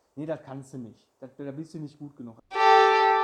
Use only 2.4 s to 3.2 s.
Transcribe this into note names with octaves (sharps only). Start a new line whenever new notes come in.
G4 A4